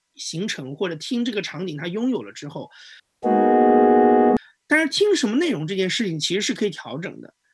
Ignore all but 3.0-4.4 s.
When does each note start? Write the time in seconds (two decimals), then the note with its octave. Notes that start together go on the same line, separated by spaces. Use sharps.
3.24 G#3 A#3 B3 D#4 F#4 G#4